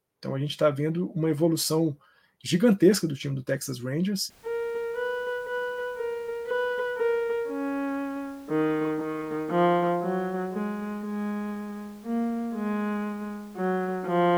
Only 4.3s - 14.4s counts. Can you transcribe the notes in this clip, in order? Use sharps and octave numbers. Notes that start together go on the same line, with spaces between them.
A#4
B4
B4
A#4
B4
A#4
C#4
D#3
D#3
F3
F#3
G#3
G#3
A#3
G#3
F#3
F3